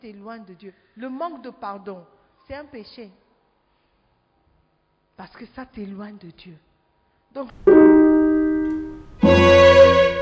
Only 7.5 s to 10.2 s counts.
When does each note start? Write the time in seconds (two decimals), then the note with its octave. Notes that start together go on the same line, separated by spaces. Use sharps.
7.67 D#4 G4
9.23 F2 B4 C#5